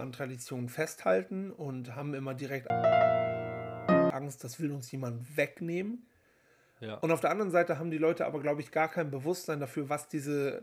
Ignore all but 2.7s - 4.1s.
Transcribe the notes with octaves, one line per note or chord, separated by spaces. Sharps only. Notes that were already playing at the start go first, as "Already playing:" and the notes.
Already playing: A#2 F3 A#3 F5 F#5
E5
F5
E5
C#3 F3 D#5